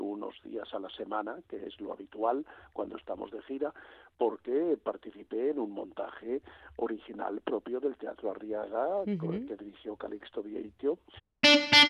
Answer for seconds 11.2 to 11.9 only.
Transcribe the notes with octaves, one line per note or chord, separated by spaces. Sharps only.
D4
D4